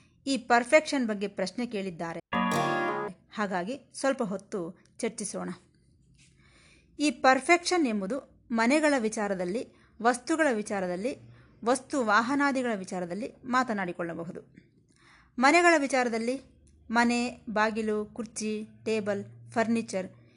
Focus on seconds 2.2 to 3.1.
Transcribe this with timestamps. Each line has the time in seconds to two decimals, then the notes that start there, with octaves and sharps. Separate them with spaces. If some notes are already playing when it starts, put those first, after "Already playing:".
2.33 F#3 A#3 D4 C#5 D#5 B5
2.51 D3 D#3 G3 F4
2.88 G#3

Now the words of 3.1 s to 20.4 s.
ಹಾಗಾಗಿ ಸ್ವಲ್ಪ ಹೊತ್ತು ಚರ್ಚಿಸೋಣ. ಈ ಪರ್ಫೆಕ್ಷನ್ ಎಂಬುದು ಮನೆಗಳ ವಿಚಾರದಲ್ಲಿ, ವಸ್ತುಗಳ ವಿಚಾರದಲ್ಲಿ, ವಸ್ತು ವಾಹನಾದಿಗಳ ವಿಚಾರದಲ್ಲಿ ಮಾತನಾಡಿಕೊಳ್ಳಬಹುದು. ಮನೆಗಳ ವಿಚಾರದಲ್ಲಿ ಮನೆ, ಬಾಗಿಲು, ಕುರ್ಚಿ, ಟೇಬಲ್, ಫರ್ನಿಚರ್